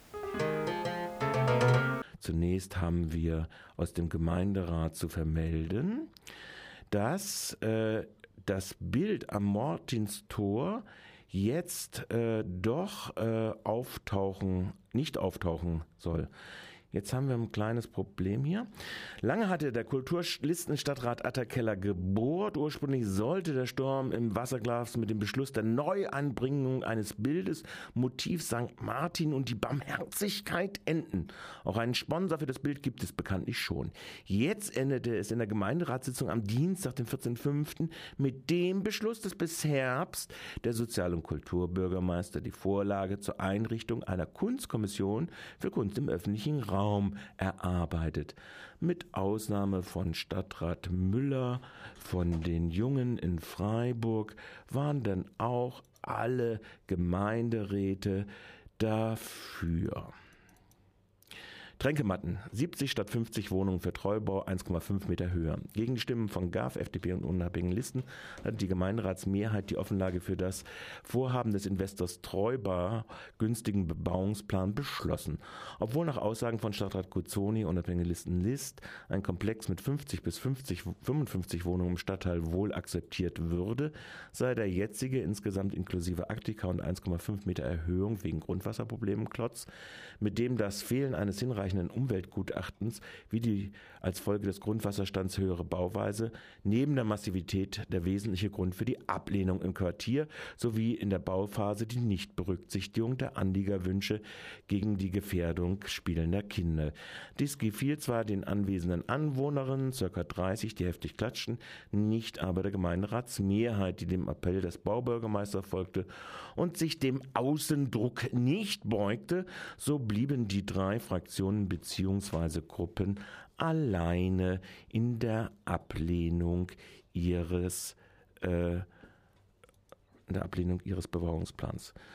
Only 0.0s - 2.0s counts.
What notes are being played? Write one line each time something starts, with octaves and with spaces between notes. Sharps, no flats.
G#4
G4
G#3 G#4
D#3
F3
F3
C#3 A3 A4
C3 A3 A4
B2 A#3 A#4
B2 A#3 A#4
C#3
C3 A#3 A#4